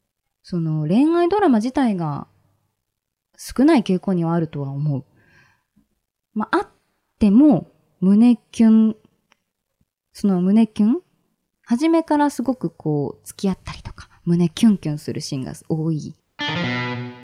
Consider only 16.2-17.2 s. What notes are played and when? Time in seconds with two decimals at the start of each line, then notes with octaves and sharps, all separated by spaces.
16.40 D4
16.48 D#3
16.56 F3
16.64 B2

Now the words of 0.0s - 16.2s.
その恋愛ドラマ自体が少ない傾向にはあるとは思う。まあ、あっても、胸キュン、その胸キュン初めからすごくこう、付き合ったりとか、胸キュンキュンするシーンが多い。